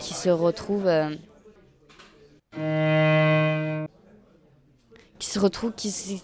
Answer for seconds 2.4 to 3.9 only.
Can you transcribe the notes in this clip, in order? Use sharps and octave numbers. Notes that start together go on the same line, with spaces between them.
D#3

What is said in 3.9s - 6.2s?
qui se retrouve qui